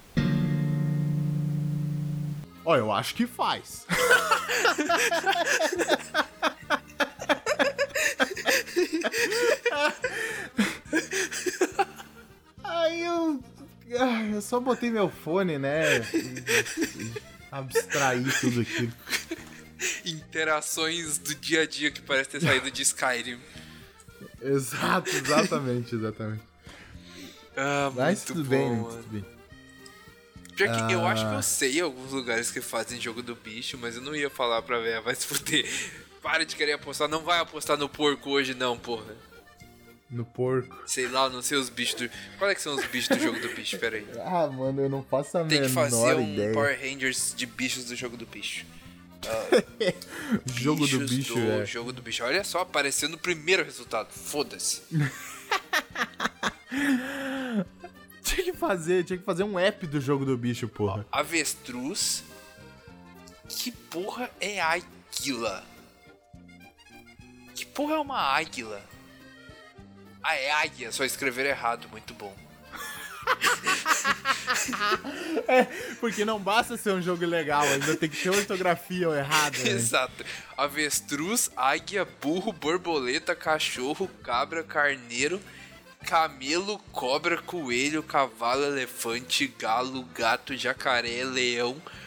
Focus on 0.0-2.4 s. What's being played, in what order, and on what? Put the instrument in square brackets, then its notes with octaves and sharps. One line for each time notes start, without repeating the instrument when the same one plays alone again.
[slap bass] D3 F3 F#3 A#3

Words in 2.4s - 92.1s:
Ó, oh, eu acho que faz. aí eu. Eu só botei meu fone, né? Abstrair tudo aquilo. Interações do dia a dia que parece ter saído de Skyrim. Exato, exatamente, exatamente. Ah, Mas tudo bom, bem, mano. tudo bem. Pior que ah. eu acho que eu ah. sei alguns lugares que fazem jogo do bicho, mas eu não ia falar pra ver, vai se fuder. Para de querer apostar, não vai apostar no porco hoje não, porra. No porco. Sei lá, não sei os bichos do. Qual é que são os bichos do jogo do bicho? Pera aí. Ah, mano, eu não faço a Tem menor ideia. Tem que fazer um ideia. Power Rangers de bichos do jogo do bicho. Uh, jogo do bicho, do é. jogo do bicho. Olha só, apareceu no primeiro resultado. Foda-se. tinha que fazer, tinha que fazer um app do jogo do bicho, porra. Avestruz. Que porra é águila? Que porra é uma águila? Ah, é águia, só escrever errado, muito bom. é, porque não basta ser um jogo legal, ainda tem que ter ortografia errada. Né? Exato. Avestruz, águia, burro, borboleta, cachorro, cabra, carneiro, camelo, cobra, coelho, cavalo, elefante, galo, gato, jacaré, leão,